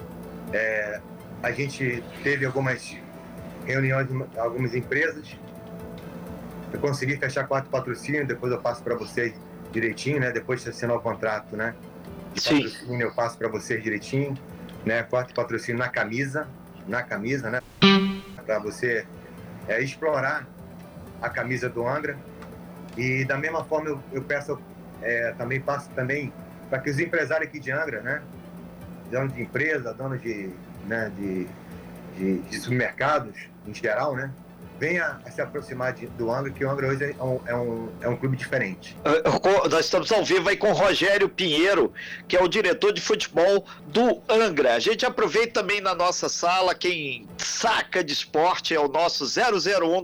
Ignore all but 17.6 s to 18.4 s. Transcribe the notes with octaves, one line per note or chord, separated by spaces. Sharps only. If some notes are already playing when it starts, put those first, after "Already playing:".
G3